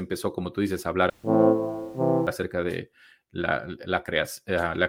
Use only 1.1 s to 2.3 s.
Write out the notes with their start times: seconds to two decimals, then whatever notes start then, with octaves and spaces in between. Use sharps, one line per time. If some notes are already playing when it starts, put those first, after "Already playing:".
1.25 A2 E3 A3 C4
1.95 C3 E3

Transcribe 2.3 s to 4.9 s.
acerca de la, la, eh,